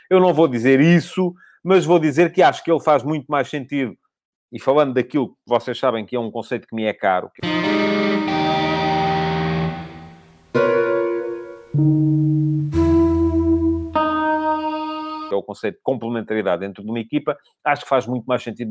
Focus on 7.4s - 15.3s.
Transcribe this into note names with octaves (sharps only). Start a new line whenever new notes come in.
F3 D#4
G3 G#3 D#4
E2 G4
F4 A#4 B4 C#5
D3 D#4
E2 E4
D#4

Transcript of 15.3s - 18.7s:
é o conceito de complementaridade dentro de uma equipa, acho que faz muito mais sentido